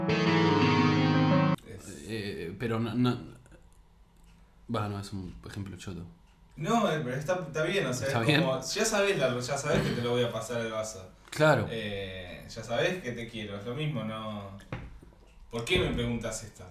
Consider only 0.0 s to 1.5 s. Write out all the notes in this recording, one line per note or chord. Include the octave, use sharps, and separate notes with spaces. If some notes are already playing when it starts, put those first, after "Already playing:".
Already playing: E3 F#3
D#3 A3
G#2 E3
G#2
D3
B2 D#3
B2
C4
C4
F#3